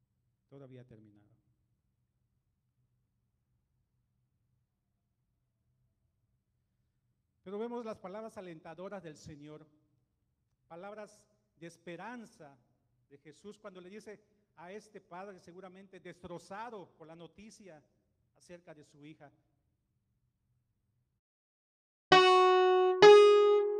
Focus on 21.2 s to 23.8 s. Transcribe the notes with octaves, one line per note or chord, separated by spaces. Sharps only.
F#4
G#4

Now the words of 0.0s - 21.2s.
todo había terminado. Pero vemos las palabras alentadoras del Señor, palabras de esperanza de Jesús cuando le dice a este padre seguramente destrozado por la noticia acerca de su hija,